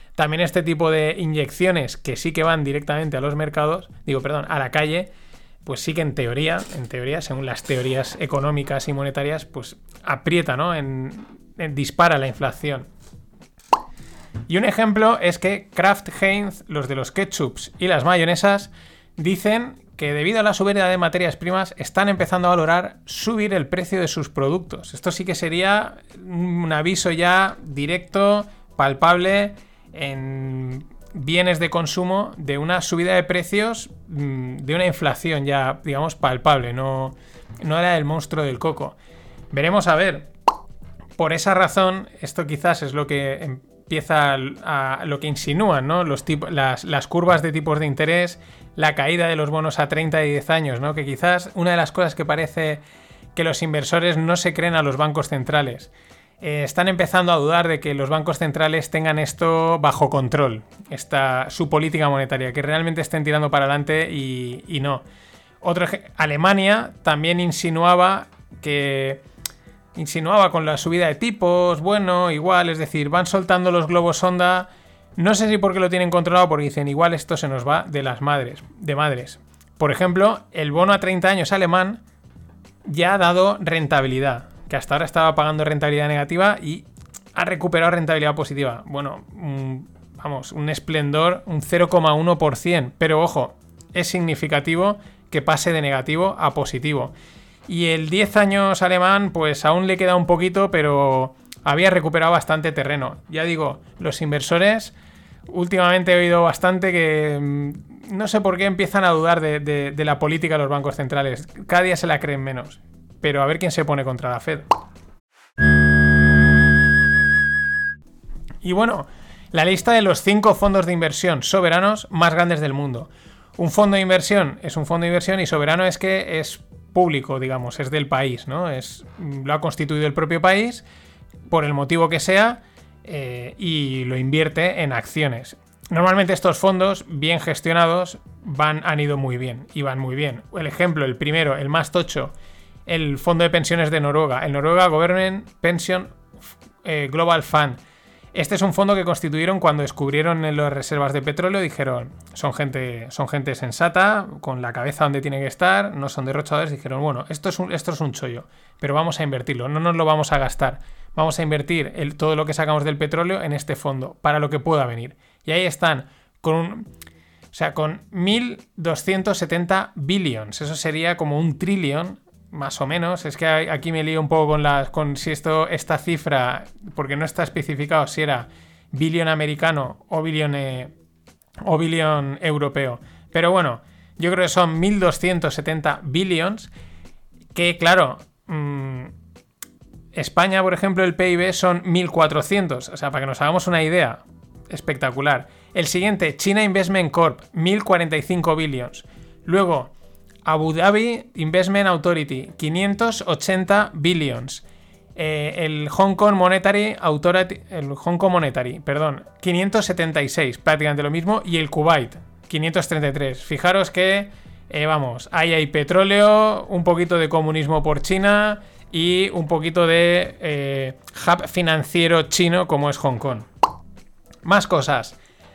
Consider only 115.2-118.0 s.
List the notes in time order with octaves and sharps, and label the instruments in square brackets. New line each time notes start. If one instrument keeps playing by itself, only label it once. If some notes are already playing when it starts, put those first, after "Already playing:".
[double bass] D2 [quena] G#6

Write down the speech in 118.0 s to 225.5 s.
Y bueno, la lista de los 5 fondos de inversión soberanos más grandes del mundo. Un fondo de inversión es un fondo de inversión y soberano es que es público, digamos, es del país, ¿no? Es, lo ha constituido el propio país, por el motivo que sea, eh, y lo invierte en acciones. Normalmente estos fondos, bien gestionados, van, han ido muy bien, y van muy bien. El ejemplo, el primero, el más tocho, el fondo de pensiones de Noruega, el Noruega Government Pension eh, Global Fund este es un fondo que constituyeron cuando descubrieron las reservas de petróleo. Dijeron, son gente, son gente sensata, con la cabeza donde tiene que estar, no son derrochadores. Dijeron, bueno, esto es un, esto es un chollo, pero vamos a invertirlo, no nos lo vamos a gastar. Vamos a invertir todo lo que sacamos del petróleo en este fondo, para lo que pueda venir. Y ahí están, con un, o sea, con 1.270 billions. Eso sería como un trillón más o menos. Es que aquí me lío un poco con, las, con si esto, esta cifra, porque no está especificado si era billón americano o billón, eh, o billón europeo. Pero bueno, yo creo que son 1.270 billions. Que claro, mm, España, por ejemplo, el PIB son 1.400. O sea, para que nos hagamos una idea, espectacular. El siguiente, China Investment Corp, 1.045 billions. Luego, Abu Dhabi Investment Authority, 580 billions. Eh, el Hong Kong Monetary Authority, el Hong Kong Monetary, perdón, 576, prácticamente lo mismo, y el Kuwait, 533. Fijaros que, eh, vamos, ahí hay petróleo, un poquito de comunismo por China, y un poquito de eh, hub financiero chino como es Hong Kong. Más cosas.